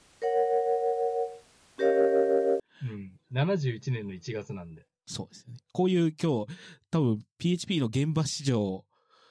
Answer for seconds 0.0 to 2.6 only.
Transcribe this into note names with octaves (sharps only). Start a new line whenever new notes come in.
A#4 C#5 F#5
C#4 G4 A#4 C#5 D#5 F5